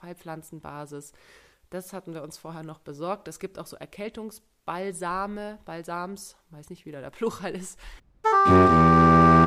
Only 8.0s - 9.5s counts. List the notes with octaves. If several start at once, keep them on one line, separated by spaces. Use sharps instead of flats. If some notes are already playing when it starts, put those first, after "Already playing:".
A4
G4
F#2
E2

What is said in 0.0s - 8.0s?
Heilpflanzenbasis Das hatten wir uns vorher noch besorgt. Es gibt auch so Erkältungsbalsame, Balsams, weiß nicht, wie da der Plural ist,